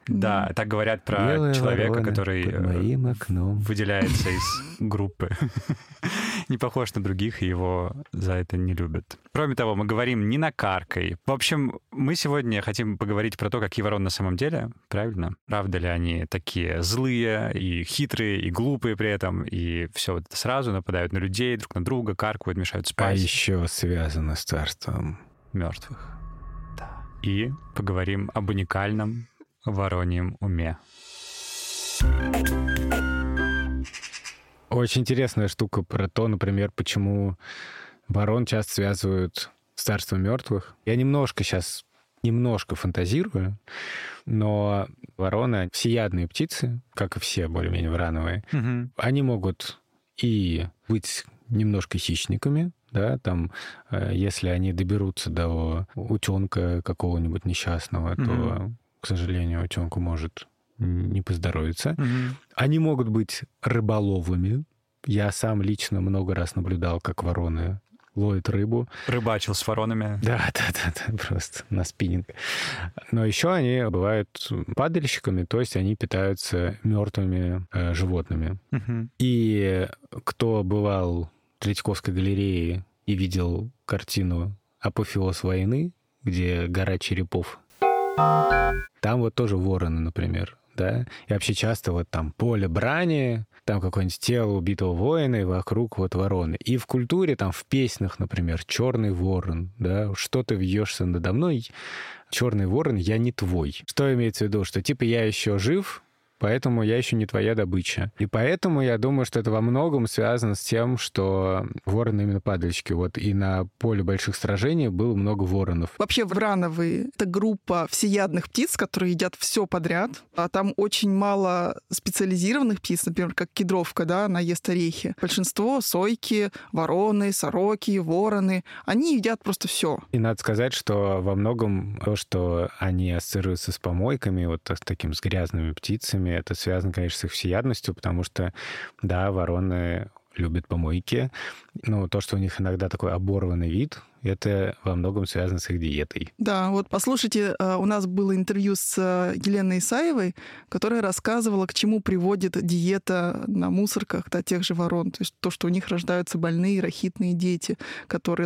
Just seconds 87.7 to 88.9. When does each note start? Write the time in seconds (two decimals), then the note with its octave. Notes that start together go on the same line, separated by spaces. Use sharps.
87.82 G4 A#4 F#5 G5
88.18 D#3 A#3 C4 A#5 D#6
88.50 F1 F#6 G#6 D7